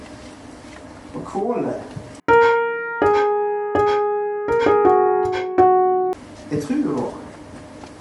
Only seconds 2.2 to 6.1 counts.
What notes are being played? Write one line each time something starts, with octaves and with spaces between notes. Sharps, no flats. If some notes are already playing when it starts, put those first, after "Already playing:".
A#4
G#4
G#4
A#4
G#4
F#4
F#4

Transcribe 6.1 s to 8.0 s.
er trua vår.